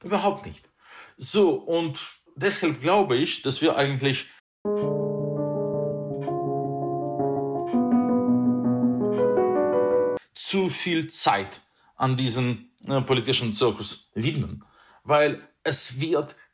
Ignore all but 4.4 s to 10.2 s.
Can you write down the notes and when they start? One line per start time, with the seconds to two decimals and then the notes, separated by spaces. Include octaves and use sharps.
4.65 G#3
4.82 D3
5.00 G#3
5.19 D3
5.36 D4
5.55 G#3
5.73 D3
5.91 D3
6.10 C#3
6.27 F4
6.46 C#3
6.64 C#3
6.82 F4
7.01 D4
7.19 C#3
7.36 C#3
7.55 F4
7.73 B3
7.91 B3
8.09 B3
8.28 B2
8.46 B3
8.64 B2
8.83 B2
9.01 G#3
9.18 B4
9.37 F#4
9.55 D4
9.73 B4
9.91 B4